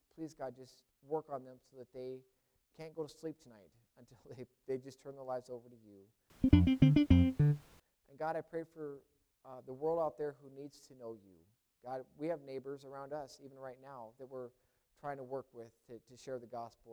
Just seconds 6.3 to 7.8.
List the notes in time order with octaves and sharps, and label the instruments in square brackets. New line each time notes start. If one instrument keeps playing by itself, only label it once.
[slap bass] C4
F2 D4
C4
D3 C4
D4
F2 C4
D3